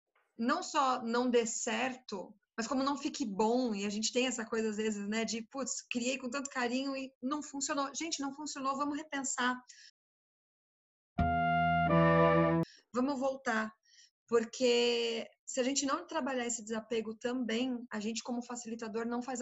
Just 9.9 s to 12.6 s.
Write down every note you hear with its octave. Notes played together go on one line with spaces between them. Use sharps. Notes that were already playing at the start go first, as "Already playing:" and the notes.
E2 F5
E3 D5